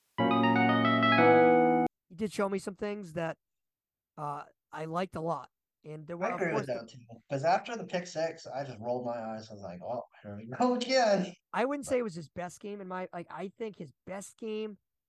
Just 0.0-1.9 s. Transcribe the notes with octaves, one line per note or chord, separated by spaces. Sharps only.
A#2 F#3 A#3 C#4 B5
D#6
A#5
F#5
D#5
E5
E5
G#5
E3 B3 D#4 F#5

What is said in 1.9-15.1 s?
he did show me some things that uh, I liked a lot. And there were, I agree with that too. Because after the pick six, I just rolled my eyes. I was like, "Oh, here we go again." I wouldn't say it was his best game in my like. I think his best game,